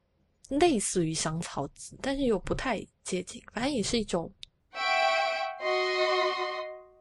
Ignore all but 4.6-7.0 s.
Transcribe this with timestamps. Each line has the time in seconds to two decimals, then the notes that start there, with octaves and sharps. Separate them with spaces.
4.77 E5 F#5 G5 C#6 D7
5.62 F#4 D#5 C6